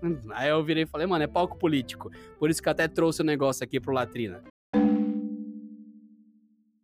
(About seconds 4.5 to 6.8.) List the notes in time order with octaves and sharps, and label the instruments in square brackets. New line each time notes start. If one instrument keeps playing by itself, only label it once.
[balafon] G#3 A3 D4 B4